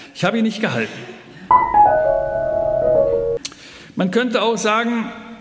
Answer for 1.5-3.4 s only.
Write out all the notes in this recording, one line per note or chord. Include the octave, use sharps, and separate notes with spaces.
B5
A#5
G#5
D#5 F#5
C#5 E5
D#5
E5
D#5
E5
D#5
E5
B4 D#5
A#4 C#5
A#4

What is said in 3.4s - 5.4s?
Man könnte auch sagen,